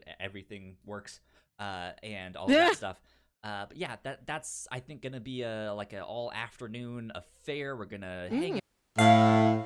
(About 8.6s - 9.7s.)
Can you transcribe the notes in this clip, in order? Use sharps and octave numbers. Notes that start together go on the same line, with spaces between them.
A2 F5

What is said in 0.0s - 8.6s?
everything works, uh, and all Yeah. that stuff. Uh, but yeah, that that's I think gonna be a like a all afternoon affair. We're gonna hang Mm.